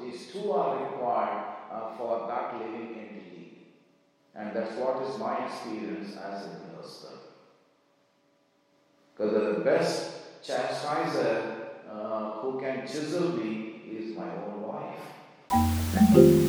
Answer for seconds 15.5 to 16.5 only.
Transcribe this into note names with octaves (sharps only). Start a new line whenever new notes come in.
F2 A#3 G5 B5
F#3 G#3 A3
D#3 C4 F4 G4 C5